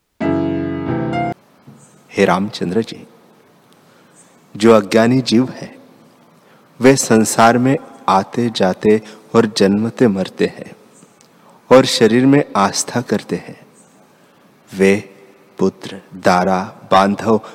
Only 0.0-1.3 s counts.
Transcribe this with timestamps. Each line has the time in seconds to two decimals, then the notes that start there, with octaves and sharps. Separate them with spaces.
0.21 F#2 C#3 E3 E4 E5
0.86 D2 C3 E3
1.13 F5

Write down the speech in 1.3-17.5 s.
हे रामचंद्र जी, जो अज्ञानी जीव है, वे संसार में आते जाते और जन्मते मरते हैं और शरीर में आस्था करते हैं। वे पुत्र, दारा, बांधव,